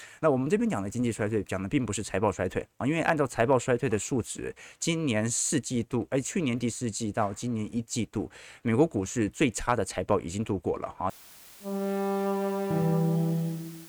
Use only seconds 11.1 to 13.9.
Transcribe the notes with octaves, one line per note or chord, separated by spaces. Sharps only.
G3
E3